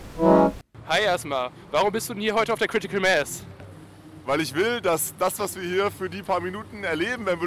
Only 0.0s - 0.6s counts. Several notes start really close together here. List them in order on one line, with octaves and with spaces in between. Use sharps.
E3 F#3 G#3 C#4